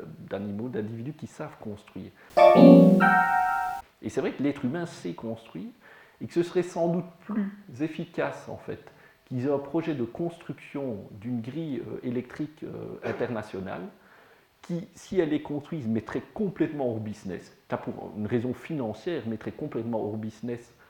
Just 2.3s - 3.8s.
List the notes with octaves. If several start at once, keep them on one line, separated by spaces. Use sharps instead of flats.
F4 D5 D#5 A5 C#6 D6
F3 G3 A#3 B3 C#4
F#5 G5 A#5 E6 F6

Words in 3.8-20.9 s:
Et c'est vrai que l'être humain sait construire et que ce serait sans doute plus efficace, en fait, qu'ils aient un projet de construction d'une grille euh, électrique euh, internationale qui, si elle est construite, mettrait complètement hors business, pour une raison financière, mettrait complètement hors business